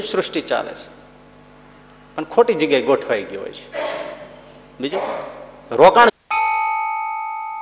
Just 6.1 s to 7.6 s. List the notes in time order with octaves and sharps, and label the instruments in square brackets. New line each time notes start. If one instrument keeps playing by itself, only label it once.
[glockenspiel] G#5 A5 D#6 E6 C#7 D#7